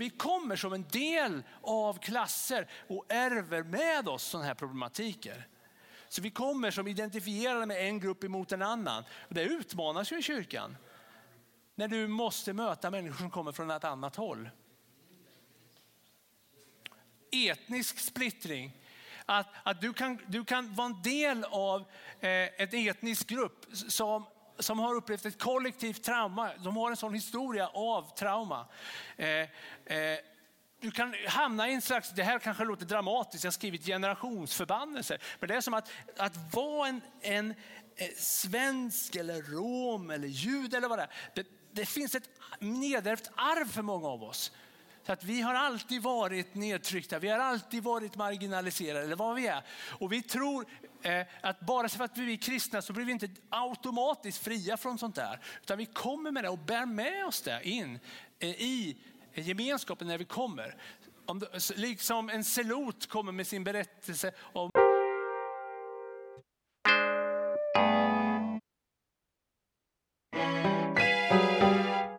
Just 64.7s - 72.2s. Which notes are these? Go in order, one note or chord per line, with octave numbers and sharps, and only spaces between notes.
G4 A#4 C5
G#3 D4 C5 D5
G2 A3 B3 G#4
E3 C#4
G3
B4 F5 G#5 B6 D#7
F#3 G3 G#4
G3 G#4